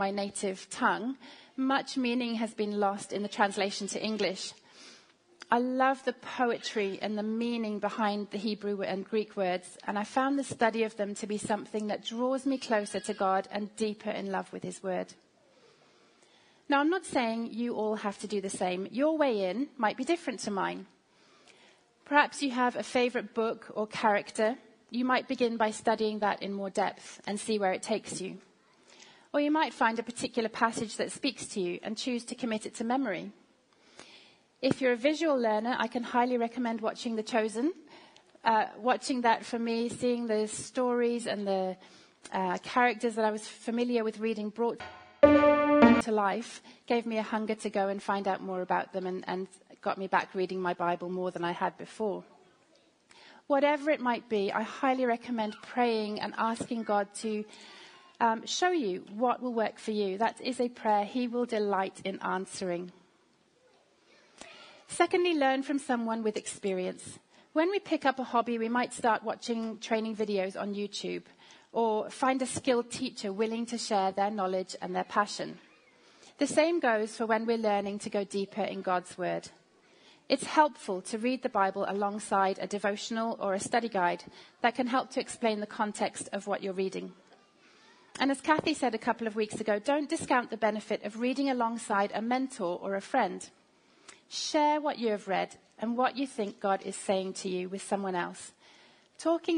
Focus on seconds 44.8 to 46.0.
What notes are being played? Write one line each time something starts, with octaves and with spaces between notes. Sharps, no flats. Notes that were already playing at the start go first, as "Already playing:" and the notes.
D4
A#3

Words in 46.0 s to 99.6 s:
to life gave me a hunger to go and find out more about them and, and got me back reading my Bible more than I had before. Whatever it might be, I highly recommend praying and asking God to um, show you what will work for you. That is a prayer He will delight in answering. Secondly, learn from someone with experience. When we pick up a hobby, we might start watching training videos on YouTube or find a skilled teacher willing to share their knowledge and their passion. The same goes for when we're learning to go deeper in God's Word. It's helpful to read the Bible alongside a devotional or a study guide that can help to explain the context of what you're reading. And as Kathy said a couple of weeks ago, don't discount the benefit of reading alongside a mentor or a friend. Share what you have read and what you think God is saying to you with someone else. Talking